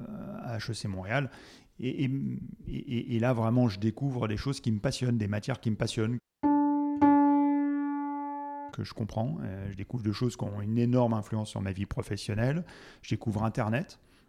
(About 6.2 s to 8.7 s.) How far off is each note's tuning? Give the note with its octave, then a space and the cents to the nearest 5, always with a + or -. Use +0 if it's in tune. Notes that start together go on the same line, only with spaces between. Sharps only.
D4 -25
D4 -45